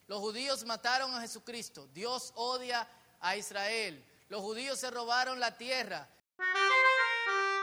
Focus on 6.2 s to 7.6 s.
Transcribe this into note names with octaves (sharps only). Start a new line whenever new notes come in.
F#4
G4
C5
C5
A#4
G4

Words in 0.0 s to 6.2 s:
Los judíos mataron a Jesucristo. Dios odia a Israel. Los judíos se robaron la tierra.